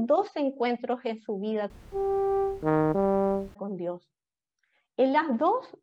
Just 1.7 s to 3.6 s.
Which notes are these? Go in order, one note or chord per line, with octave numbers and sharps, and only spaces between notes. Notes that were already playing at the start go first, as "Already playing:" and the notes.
G4
D#3
G3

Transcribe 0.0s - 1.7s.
dos encuentros en su vida